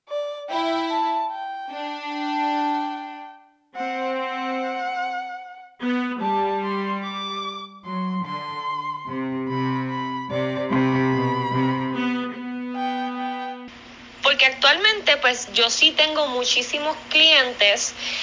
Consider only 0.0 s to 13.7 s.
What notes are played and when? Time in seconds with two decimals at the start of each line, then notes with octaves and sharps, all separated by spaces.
0.09 D5
0.49 E4 G5
0.90 A5
1.31 G5
1.72 D4
2.13 G5
3.76 C4 F#5
4.17 F#5
5.81 B3
6.21 G3 A5
6.63 C6
7.03 D6
7.85 F#3 C6
8.25 D3 C6
9.07 C3
9.48 C3 B5
9.89 B5
10.30 C3 D5
10.71 C3 B5
11.11 B2
11.53 C3
11.94 B3
12.34 B3
12.76 G5
13.16 G5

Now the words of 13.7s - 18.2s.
porque actualmente pues yo sí tengo muchísimos clientes